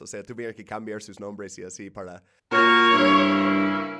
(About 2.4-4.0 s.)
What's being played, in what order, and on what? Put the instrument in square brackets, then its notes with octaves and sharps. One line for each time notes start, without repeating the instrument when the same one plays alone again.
[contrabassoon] A#2 [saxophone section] A#3 F#4 A#4 [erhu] C#5
[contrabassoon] G2 [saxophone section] C#3 A#3 E4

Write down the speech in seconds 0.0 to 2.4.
o sea, tuvieron que cambiar sus nombres y así para